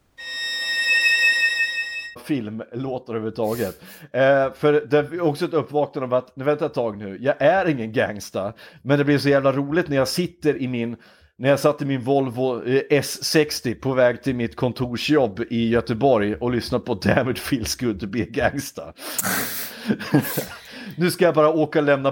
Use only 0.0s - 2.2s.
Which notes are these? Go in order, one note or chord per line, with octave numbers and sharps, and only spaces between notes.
A#6 E7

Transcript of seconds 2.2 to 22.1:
filmlåtar överhuvudtaget. Eh, för det är också ett uppvaknande av att, nu vänta ett tag nu, jag är ingen gangsta, men det blir så jävla roligt när jag sitter i min när jag satt i min Volvo eh, S60 på väg till mitt kontorsjobb i Göteborg och lyssnade på Damn it feels good to be a gangsta. nu ska jag bara åka och lämna